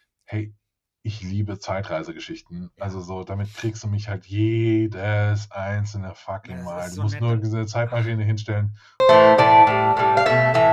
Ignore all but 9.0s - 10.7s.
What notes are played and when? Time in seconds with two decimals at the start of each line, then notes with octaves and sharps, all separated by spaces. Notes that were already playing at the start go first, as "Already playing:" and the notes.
Already playing: C5
9.09 A2 E3 A3
9.38 A2 E3 A3 D5
9.67 A2 G3
9.97 A2 G3
10.17 F5
10.26 B2 A3 E5
10.54 A2 E3 E5